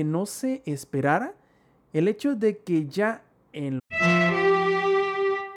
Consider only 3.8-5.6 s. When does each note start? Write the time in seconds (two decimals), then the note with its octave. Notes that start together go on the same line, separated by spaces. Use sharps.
3.96 F3 E5
4.34 G4